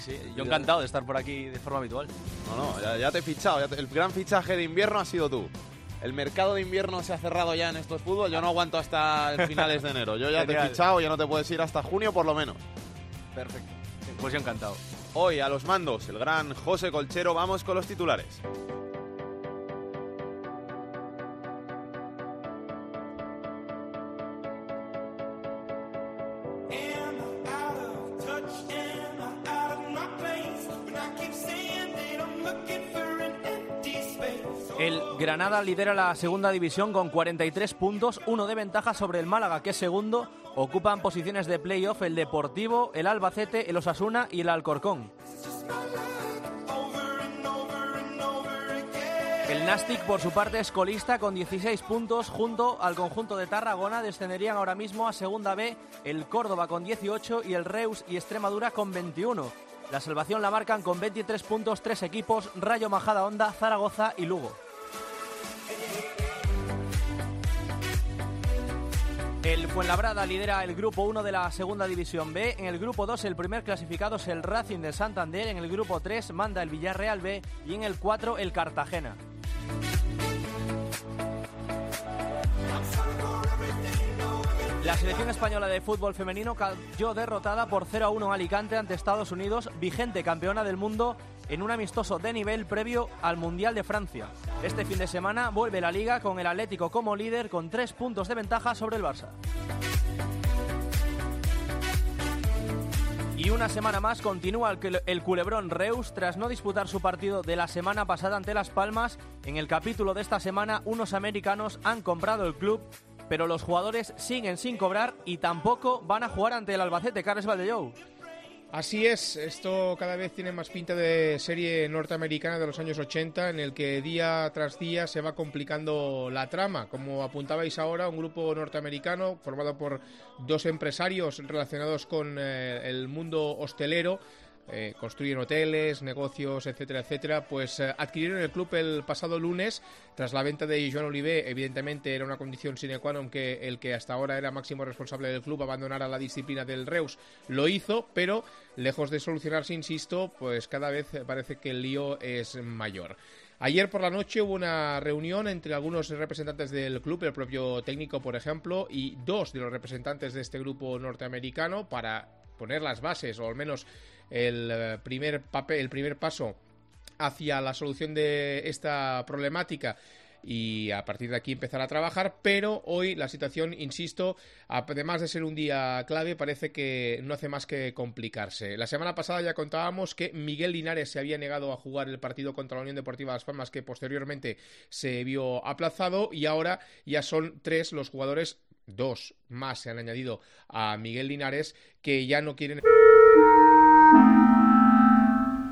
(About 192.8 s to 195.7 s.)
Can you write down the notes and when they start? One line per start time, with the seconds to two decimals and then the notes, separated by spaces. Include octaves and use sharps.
192.84 A4 A#4
193.36 D#4
194.13 A3 B3 C4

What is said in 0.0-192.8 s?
sí. Yo encantado de estar por aquí de forma habitual. No, no, ya, te he fichado. el gran fichaje de invierno ha sido tú. El mercado de invierno se ha cerrado ya en estos fútbol. Yo no aguanto hasta finales de enero. Yo ya te he fichado, ya no te puedes ir hasta junio por lo menos. Perfecto. Pues yo encantado. Hoy a los mandos, el gran José Colchero. Vamos con los titulares. Granada lidera la segunda división con 43 puntos, uno de ventaja sobre el Málaga, que es segundo. Ocupan posiciones de playoff el Deportivo, el Albacete, el Osasuna y el Alcorcón. El Nastic, por su parte, es colista con 16 puntos. Junto al conjunto de Tarragona descenderían ahora mismo a Segunda B el Córdoba con 18 y el Reus y Extremadura con 21. La salvación la marcan con 23 puntos tres equipos, Rayo Majada Onda, Zaragoza y Lugo. El Fuenlabrada lidera el grupo 1 de la segunda división B. En el grupo 2 el primer clasificado es el Racing de Santander. En el grupo 3 manda el Villarreal B y en el 4 el Cartagena. La selección española de fútbol femenino cayó derrotada por 0 a 1 en Alicante ante Estados Unidos, vigente campeona del mundo en un amistoso de nivel previo al Mundial de Francia. Este fin de semana vuelve la liga con el Atlético como líder con tres puntos de ventaja sobre el Barça. Y una semana más continúa el culebrón Reus tras no disputar su partido de la semana pasada ante Las Palmas. En el capítulo de esta semana, unos americanos han comprado el club pero los jugadores siguen sin cobrar y tampoco van a jugar ante el Albacete, Carles Valdellou. Así es, esto cada vez tiene más pinta de serie norteamericana de los años 80 en el que día tras día se va complicando la trama. Como apuntabais ahora, un grupo norteamericano formado por dos empresarios relacionados con eh, el mundo hostelero eh, construyen hoteles, negocios, etcétera, etcétera, pues eh, adquirieron el club el pasado lunes tras la venta de Joan Olivé. Evidentemente era una condición sine qua non que el que hasta ahora era máximo responsable del club abandonara la disciplina del Reus. Lo hizo, pero lejos de solucionarse, insisto, pues cada vez parece que el lío es mayor. Ayer por la noche hubo una reunión entre algunos representantes del club, el propio técnico, por ejemplo, y dos de los representantes de este grupo norteamericano para poner las bases o al menos el eh, primer el primer paso hacia la solución de esta problemática y a partir de aquí empezar a trabajar, pero hoy la situación, insisto, además de ser un día clave, parece que no hace más que complicarse. La semana pasada ya contábamos que Miguel Linares se había negado a jugar el partido contra la Unión Deportiva Las Palmas que posteriormente se vio aplazado y ahora ya son tres los jugadores dos más se han añadido a Miguel Linares que ya no quieren